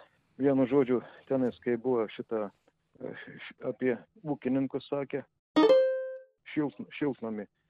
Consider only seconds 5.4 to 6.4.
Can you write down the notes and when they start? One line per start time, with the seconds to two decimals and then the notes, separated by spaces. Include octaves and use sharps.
5.56 D#4
5.63 A4
5.69 C5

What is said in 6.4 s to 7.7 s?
šiltnami